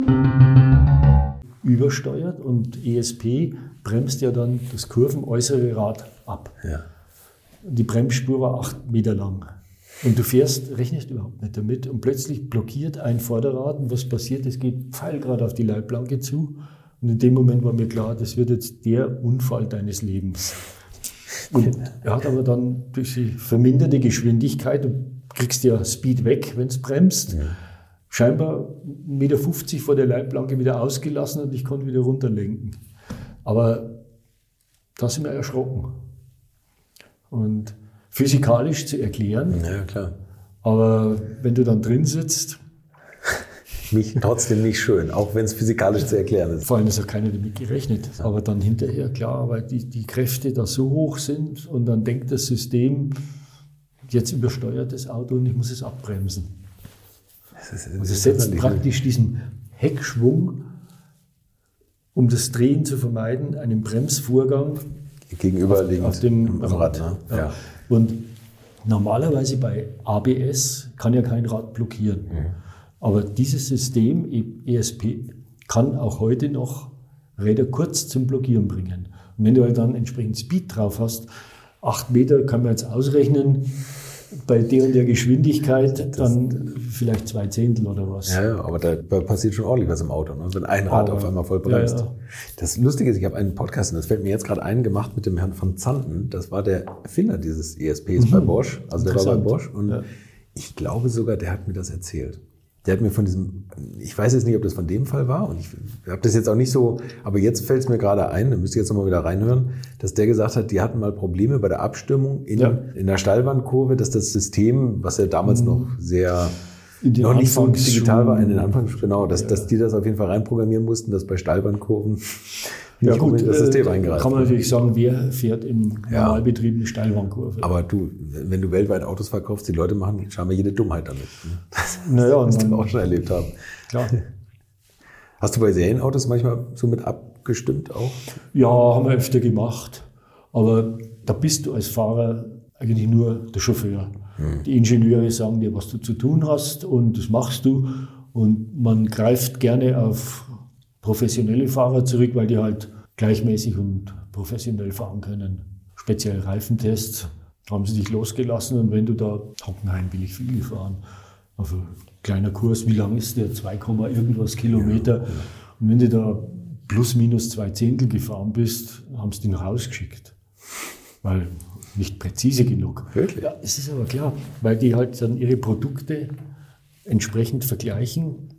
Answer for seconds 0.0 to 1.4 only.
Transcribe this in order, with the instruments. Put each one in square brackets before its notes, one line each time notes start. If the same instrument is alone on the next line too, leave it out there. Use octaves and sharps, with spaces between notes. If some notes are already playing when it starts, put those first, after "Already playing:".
Already playing: [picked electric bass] C4
C3
C3
C3
C3
C#2
C#2
C#2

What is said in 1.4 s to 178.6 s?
übersteuert und ESP bremst ja dann das kurvenäußere Rad ab. Ja. Die Bremsspur war acht Meter lang. Und du fährst, rechnest überhaupt nicht damit und plötzlich blockiert ein Vorderrad und was passiert? Es geht pfeilgrad auf die Leitplanke zu und in dem Moment war mir klar, das wird jetzt der Unfall deines Lebens. Und er hat aber dann durch die verminderte Geschwindigkeit, du kriegst ja Speed weg, wenn es bremst, scheinbar 1,50 Meter vor der Leitplanke wieder ausgelassen und ich konnte wieder runterlenken. Aber da sind wir erschrocken. Und physikalisch zu erklären, Ja, klar. aber wenn du dann drin sitzt, Nicht, trotzdem nicht schön, auch wenn es physikalisch zu erklären ist. vor allem ist ja keiner damit gerechnet, aber dann hinterher, klar, weil die, die Kräfte da so hoch sind und dann denkt das System, jetzt übersteuert das Auto und ich muss es abbremsen. Das ist, Also es setzt praktisch diesen Heckschwung, um das Drehen zu vermeiden, einen Bremsvorgang gegenüberliegend auf dem am Rad. ne? Ja. Und normalerweise bei ABS kann ja kein Rad blockieren. Mhm. Aber dieses System ESP kann auch heute noch Räder kurz zum Blockieren bringen. Und wenn du halt dann entsprechend Speed drauf hast, acht Meter kann man jetzt ausrechnen, bei der und der Geschwindigkeit dann vielleicht zwei Zehntel oder was. Ja, aber da passiert schon ordentlich was im Auto, ne? wenn ein Rad Aber- auf einmal voll bremst. Ja, ja. Das Lustige ist, ich habe einen Podcast, und das fällt mir jetzt gerade ein, gemacht mit dem Herrn von Zanten. Das war der Erfinder dieses ESPs bei Bosch. Also der war bei Mhm. Bosch. Und Ja. ich glaube sogar, der hat mir das erzählt. Der hat mir von diesem, ich weiß jetzt nicht, ob das von dem Fall war und ich habe das jetzt auch nicht so, aber jetzt fällt es mir gerade ein, da müsst ihr jetzt nochmal wieder reinhören, dass der gesagt hat, die hatten mal Probleme bei der Abstimmung in, Ja. in der Steilwandkurve, dass das System, was ja damals noch sehr noch nicht so digital war, in den Anfangs, genau, dass, dass die das auf jeden Fall reinprogrammieren mussten, dass bei Steilwandkurven nicht Ja gut, unbedingt das äh, System da eingreift. kann man natürlich sagen, wer fährt im Ja. Normalbetrieb eine Steilwandkurve? Aber du, wenn du weltweit Autos verkaufst, die Leute machen scheinbar jede Dummheit damit. ne? Das Naja, du dann- auch schon erlebt haben. Klar. Hast du bei Serienautos manchmal so mit abgestimmt auch? Ja, haben wir öfter gemacht. Aber da bist du als Fahrer eigentlich nur der Chauffeur. Die Ingenieure sagen dir, was du zu tun hast und das machst du. Und man greift gerne auf professionelle Fahrer zurück, weil die halt gleichmäßig und professionell fahren können. Speziell Reifentests haben sie dich losgelassen und wenn du da, Hockenheim will ich viel gefahren, also kleiner Kurs, wie lang ist der? 2, Komma irgendwas Kilometer. Und wenn du da plus minus zwei Zehntel gefahren bist, haben sie den rausgeschickt. Weil nicht präzise genug. Wirklich? Ja, es ist aber klar, weil die halt dann ihre Produkte entsprechend vergleichen.